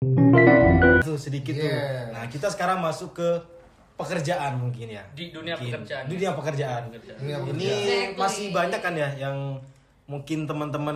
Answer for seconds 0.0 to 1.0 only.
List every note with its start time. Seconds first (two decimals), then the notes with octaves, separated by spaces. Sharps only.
0.02 C3
0.17 B2 E3 C#4
0.33 F4 A#4 E5 B6
0.46 C4 E4 D5 F#5
0.62 G#1 F2
0.82 C4 F4 B4 F#6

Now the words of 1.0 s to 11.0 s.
tuh sedikit tuh. Yeah. Nah kita sekarang masuk ke pekerjaan mungkin ya. Di dunia Mungkin. pekerjaan. Dunia pekerjaan. Pekerjaan. Dunia Ini pekerjaan. Exactly. masih banyak kan ya yang mungkin teman-teman